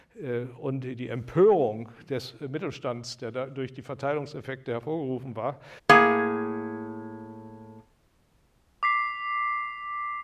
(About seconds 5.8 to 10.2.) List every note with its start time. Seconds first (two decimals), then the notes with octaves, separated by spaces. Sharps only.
5.89 A2 A#3 G#4
8.83 D6 B6 C7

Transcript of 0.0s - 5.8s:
äh, und die Empörung des Mittelstands, der durch die Verteilungseffekte hervorgerufen war,